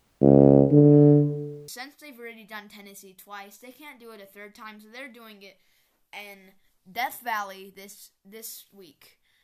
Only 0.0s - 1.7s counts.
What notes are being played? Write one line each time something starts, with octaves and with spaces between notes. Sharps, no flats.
C#2
D3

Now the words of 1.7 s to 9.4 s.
Since they've already done Tennessee twice, they can't do it a third time, so they're doing it in Death Valley this this week.